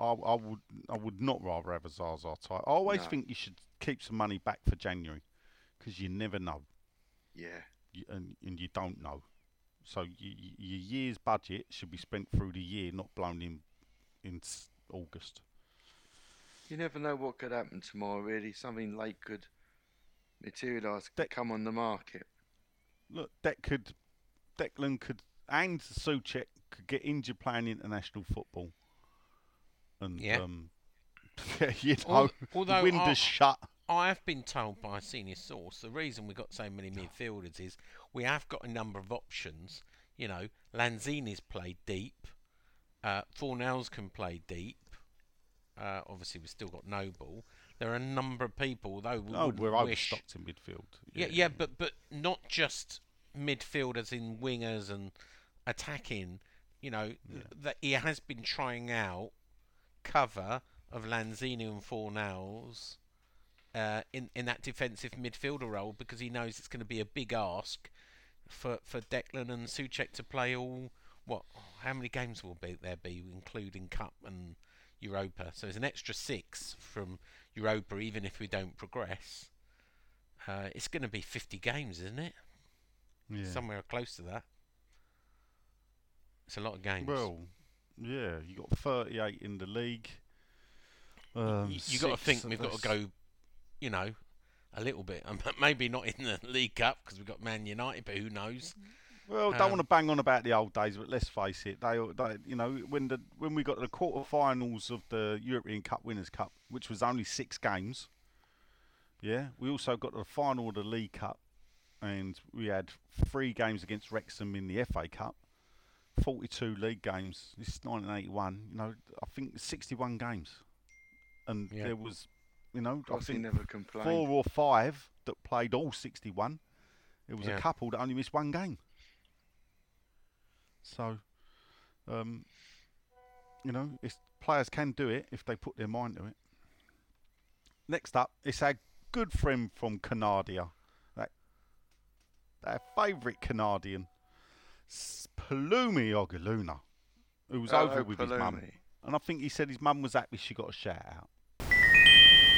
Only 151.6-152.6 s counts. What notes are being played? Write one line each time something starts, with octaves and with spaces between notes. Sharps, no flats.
B6
A#6
D#7
G7